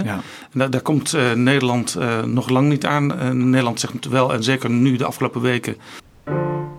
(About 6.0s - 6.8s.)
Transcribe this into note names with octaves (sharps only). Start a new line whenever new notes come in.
D3 F3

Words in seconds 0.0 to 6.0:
Ja. En daar, daar komt uh, Nederland uh, nog lang niet aan. Uh, Nederland zegt wel, en zeker nu de afgelopen weken,